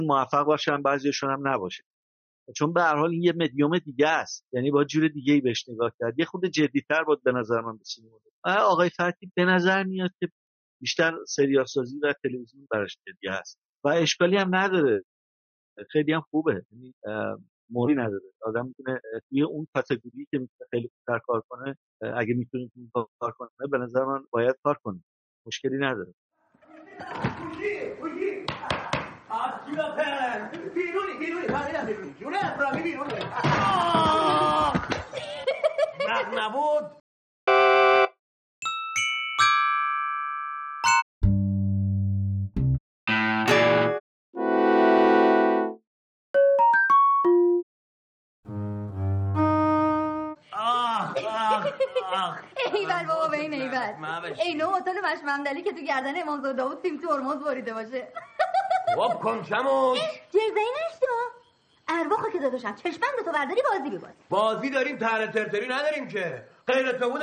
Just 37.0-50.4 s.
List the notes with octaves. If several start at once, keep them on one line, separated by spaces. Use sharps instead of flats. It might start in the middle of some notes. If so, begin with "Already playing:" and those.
G4 C5 E5 F#5 D6
E6 E7
C#7 D7 F#7
D6 E6 G6 G#6 D7
A#5 C6 F#6 C#7 E7
G2
C2
A2
A#2 E3 F#4 G#4 D5
A3 C4 E4 F#4 G4 B4
C#5
A#5
G6
C#6
F4
G#2
G2
D#4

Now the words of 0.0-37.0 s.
موفق باشن بعضیشون هم نباشه. چون به هر حال این یه مدیوم دیگه است. یعنی با جور دیگه ای بهش نگاه کرد. یه خود جدیتر بود به نظر من به سینما. آقای فتی به نظر میاد که بیشتر سریال سازی و تلویزیون براش جدی است و اشکالی هم نداره. خیلی هم خوبه. یعنی موری نداره. آدم می‌تونه توی اون کاتگوری که می‌تونه خیلی خوبتر کار کنه اگه می‌تونه کار کنه به نظر من باید کار کنه. مشکلی نداره. نبود